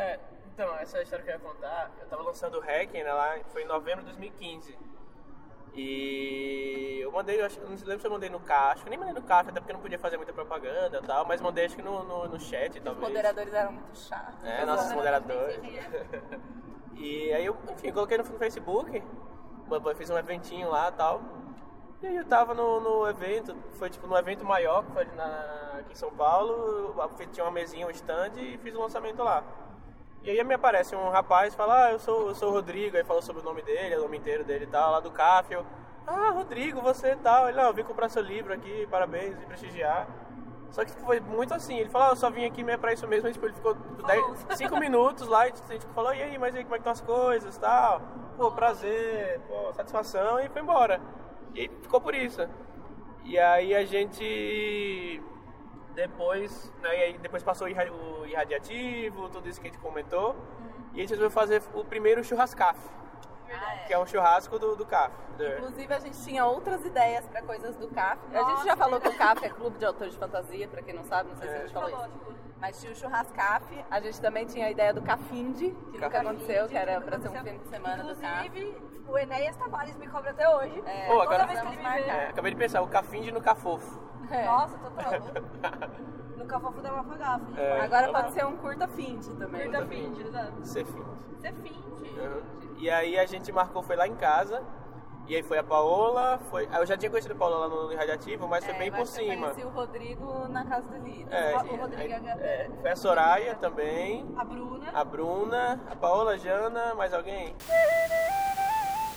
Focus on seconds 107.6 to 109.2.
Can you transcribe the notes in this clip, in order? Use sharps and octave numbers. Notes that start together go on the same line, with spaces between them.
E5
D5
E5
E5
G5
G5
A5
G5
A5